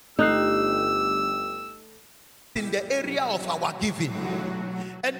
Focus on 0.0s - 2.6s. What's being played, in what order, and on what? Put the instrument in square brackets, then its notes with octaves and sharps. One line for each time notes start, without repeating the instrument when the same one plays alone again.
[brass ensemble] G1 G4 [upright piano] A3 F#6 C7 [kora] D#4 [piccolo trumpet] E6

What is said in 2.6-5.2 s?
in the area of our giving. And